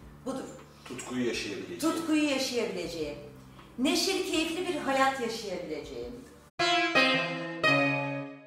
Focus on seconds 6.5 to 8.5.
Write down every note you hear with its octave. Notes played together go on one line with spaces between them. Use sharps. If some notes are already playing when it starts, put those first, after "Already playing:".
E4 F4
C4 D#5
E3
C#3 D#5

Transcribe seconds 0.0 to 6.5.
budur. Tutkuyu yaşayabileceği. Tutkuyu yaşayabileceğim. Neşeli, keyifli bir hayat yaşayabileceğim.